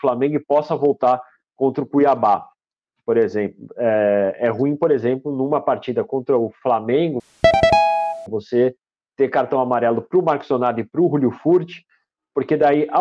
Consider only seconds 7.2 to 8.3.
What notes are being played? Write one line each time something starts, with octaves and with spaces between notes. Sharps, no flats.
E5
G5
E5
G#5